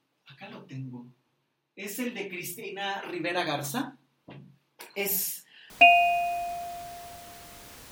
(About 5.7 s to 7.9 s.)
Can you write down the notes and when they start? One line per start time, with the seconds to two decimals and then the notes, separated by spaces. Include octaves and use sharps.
5.81 F5 D#7 F7